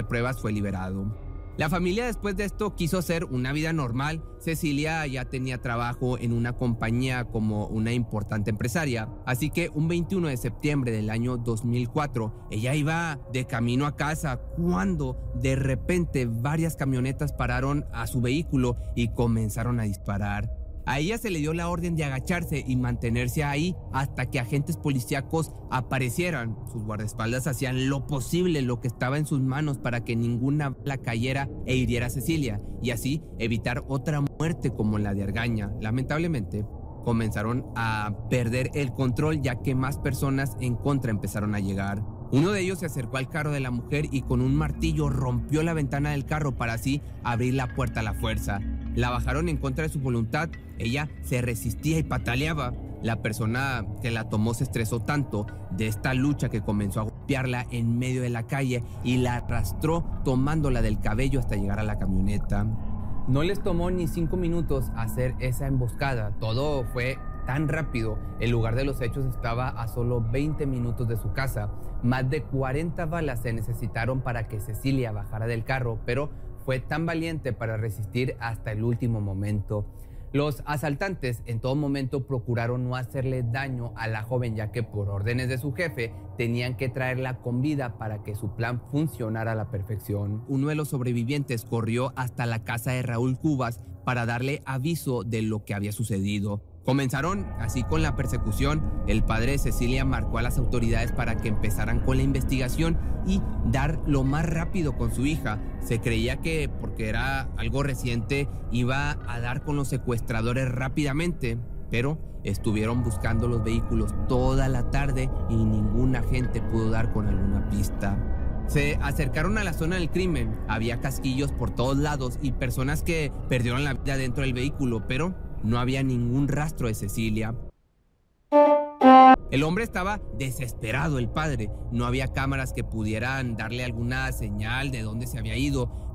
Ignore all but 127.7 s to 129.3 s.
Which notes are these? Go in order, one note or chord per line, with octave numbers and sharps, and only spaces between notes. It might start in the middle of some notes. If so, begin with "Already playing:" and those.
D4
C4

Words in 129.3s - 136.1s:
El hombre estaba desesperado, el padre. No había cámaras que pudieran darle alguna señal de dónde se había ido.